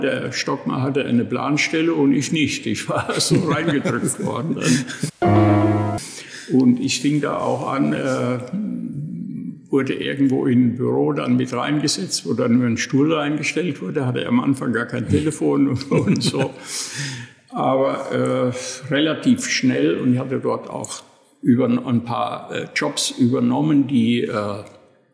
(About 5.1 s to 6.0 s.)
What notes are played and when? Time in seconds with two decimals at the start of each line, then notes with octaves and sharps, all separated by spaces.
5.22 G#2 F4
5.36 E4
5.48 D#4
5.61 E4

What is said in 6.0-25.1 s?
Und ich fing da auch an, äh, wurde irgendwo in ein Büro dann mit reingesetzt, wo dann nur ein Stuhl reingestellt wurde, hatte er am Anfang gar kein Telefon und, so. Aber äh, relativ schnell und ich hatte dort auch über ein paar äh, Jobs übernommen, die äh,